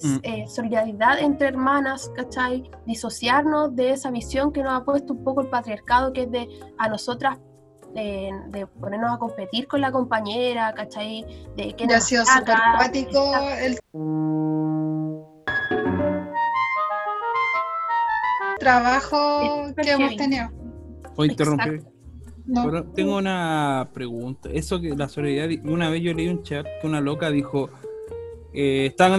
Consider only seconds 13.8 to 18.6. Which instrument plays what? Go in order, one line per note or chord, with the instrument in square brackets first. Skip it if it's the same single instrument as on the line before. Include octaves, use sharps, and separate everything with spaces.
[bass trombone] D#3
[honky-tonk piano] G#6
F#4
F#2
D4
[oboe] A#5
C6
D#5
G#5
G#4
A#4
C6
E5
A#5
A5
B5
G4